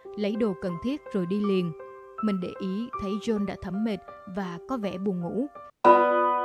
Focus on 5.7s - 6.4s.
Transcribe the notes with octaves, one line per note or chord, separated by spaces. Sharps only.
B3 F4 B4 D5 G#5 B5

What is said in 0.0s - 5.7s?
lấy đồ cần thiết rồi đi liền. Mình để ý thấy John đã thấm mệt và có vẻ buồn ngủ.